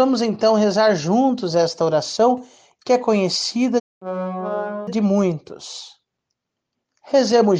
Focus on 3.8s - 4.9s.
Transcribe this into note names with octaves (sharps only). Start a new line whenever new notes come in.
F#3
G#3